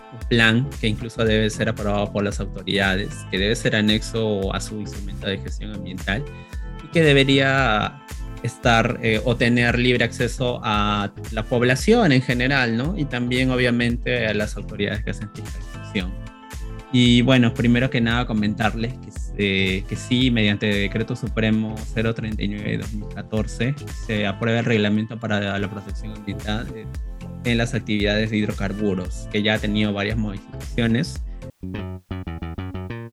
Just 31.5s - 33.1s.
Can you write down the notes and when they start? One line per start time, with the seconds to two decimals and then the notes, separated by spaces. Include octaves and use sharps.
31.63 F#2
31.74 G#2
31.78 F#2
32.11 F#2
32.27 E2
32.42 E2
32.58 F#2
32.74 F#2
32.90 A#2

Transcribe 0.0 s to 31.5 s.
un plan que incluso debe ser aprobado por las autoridades, que debe ser anexo a su instrumento de gestión ambiental y que debería estar eh, o tener libre acceso a la población en general, ¿no? Y también obviamente a las autoridades que hacen fiscalización. Y bueno, primero que nada comentarles que, que sí, mediante Decreto Supremo 039 de 2014, se aprueba el reglamento para la protección ambiental en las actividades de hidrocarburos, que ya ha tenido varias modificaciones.